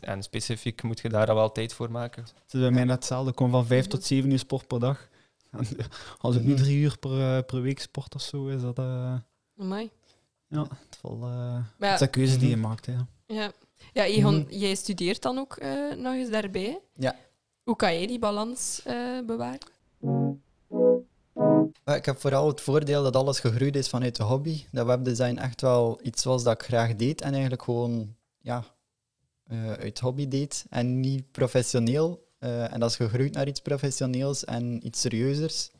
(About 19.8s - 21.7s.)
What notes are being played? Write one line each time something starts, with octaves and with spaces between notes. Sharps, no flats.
C#3 F#3 A#3 C#4
F#3 B3 D#4 G#4 B4
C3 D#3 G#3 B3 D#4